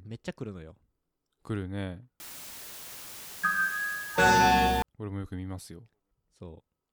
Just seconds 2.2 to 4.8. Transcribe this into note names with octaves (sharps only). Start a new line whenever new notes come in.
D#6 G6 G#6
C2 A#2 F#3 A#4 A5 F#6 G#6